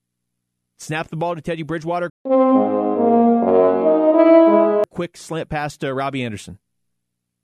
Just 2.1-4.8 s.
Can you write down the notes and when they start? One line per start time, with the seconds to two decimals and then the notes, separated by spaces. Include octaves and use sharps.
2.26 C4
2.55 G#2
2.96 A#3
3.42 F#2
3.82 D#4
4.14 E4
4.47 G#3